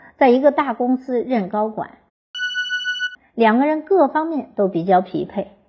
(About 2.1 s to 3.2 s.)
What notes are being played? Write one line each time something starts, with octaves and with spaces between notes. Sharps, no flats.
F#6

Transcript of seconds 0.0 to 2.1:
在一个大公司任高管，